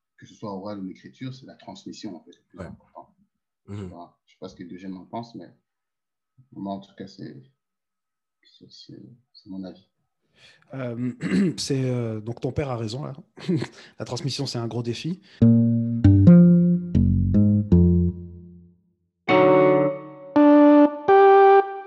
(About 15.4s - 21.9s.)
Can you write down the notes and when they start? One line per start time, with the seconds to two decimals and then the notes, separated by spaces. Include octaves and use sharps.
15.42 A#2
16.04 G2
16.27 F3
16.95 F#1
17.34 G#2
17.72 F2
19.29 D3 F#3 D#4 F#4 F#5
20.36 D4
21.08 G4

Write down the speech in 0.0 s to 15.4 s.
que ce soit oral ou l'écriture, c'est la transmission, en fait, le plus important. Mmh. Je ne sais pas ce que les deux en pensent, mais moi, en tout cas, c'est mon avis. Euh, c'est euh, donc ton père a raison là. la transmission c'est un gros défi,